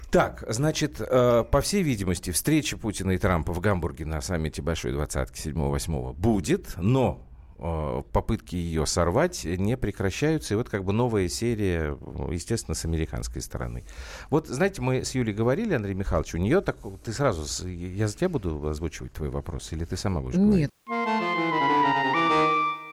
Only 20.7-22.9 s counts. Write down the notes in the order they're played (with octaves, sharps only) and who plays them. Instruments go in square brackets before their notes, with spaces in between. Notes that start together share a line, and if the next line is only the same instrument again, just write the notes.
[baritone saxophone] A#3 [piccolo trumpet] C6
[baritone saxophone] A3
F3
E3
[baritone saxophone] D#3 [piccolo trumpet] B5
[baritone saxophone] C#3
D3
[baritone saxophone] C#3 [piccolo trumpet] A#5
[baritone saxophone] C#3
C3
[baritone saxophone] E3 [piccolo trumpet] D6
[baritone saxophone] D#3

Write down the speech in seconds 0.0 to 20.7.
Так, значит, э, по всей видимости, встреча Путина и Трампа в Гамбурге на саммите Большой Двадцатки 7-8 будет, но попытки ее сорвать не прекращаются. И вот как бы новая серия, естественно, с американской стороны. Вот, знаете, мы с Юлей говорили, Андрей Михайлович, у нее так... Ты сразу... Я за тебя буду озвучивать твой вопрос, или ты сама будешь Нет, говорить?